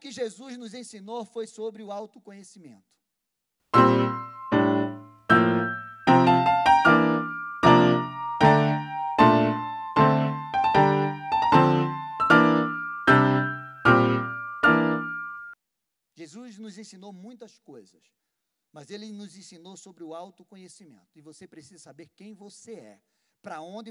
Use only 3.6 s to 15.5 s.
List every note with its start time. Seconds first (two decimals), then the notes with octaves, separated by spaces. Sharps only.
3.74 A#2 G3 C4 C6 E6
4.52 A2 G3 D4
5.29 A2 F3 A#3 E6 G6
6.07 C3 F3 C4 G5 A#5
6.26 F5 A5
6.46 F5 A5
6.66 G5 A#5
6.85 E3 A#3 D4 D6 F6
7.63 C3 F3 A#3 D4 A#5 D6
8.41 D3 A3 D4 G5 A#5
9.18 A#2 A3 D4 A5 C6
9.96 D3 A3 C4 A5 C6
10.54 G5
10.64 A5
10.74 D3 G3 D4 G5 A#5
11.32 A5
11.42 A#5
11.52 D3 F3 C4 A5 C6
12.20 E6
12.30 E3 A#3 D4 D6 F6
13.07 C3 G3 D4 E6 G6
13.85 A#2 G3 C4 D6 F6
14.63 E3 A#3 D4 D6 F6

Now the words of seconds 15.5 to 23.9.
Jesus nos ensinou muitas coisas, mas ele nos ensinou sobre o autoconhecimento. E você precisa saber quem você é, para onde